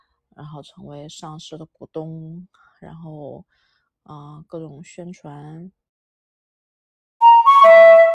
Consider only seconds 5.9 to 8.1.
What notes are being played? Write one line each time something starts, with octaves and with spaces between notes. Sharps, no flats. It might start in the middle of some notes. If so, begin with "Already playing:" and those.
A#5
C#6
E5